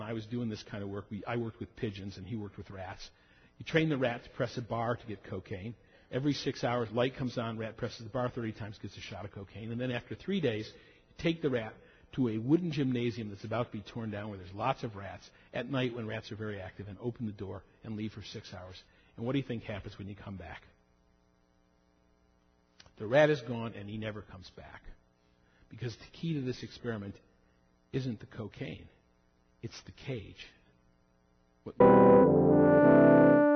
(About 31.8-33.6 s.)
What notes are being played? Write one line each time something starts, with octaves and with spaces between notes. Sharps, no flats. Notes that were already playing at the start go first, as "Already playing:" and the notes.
Already playing: E2 B2 G3 C4 B4
F2 D3 G3
D4
C3 E3 A3 C4